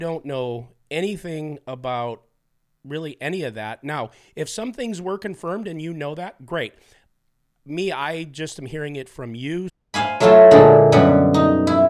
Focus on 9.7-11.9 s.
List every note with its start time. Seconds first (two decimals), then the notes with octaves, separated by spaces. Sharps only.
9.94 C5 F5 G#5 B5
10.20 F#3 A3 E4 F4 A4 C5
10.51 A#2 D3 G#3 A#3 E4 A4
10.92 F#2 B2 G3 G4 F#5
11.34 D#4
11.67 E4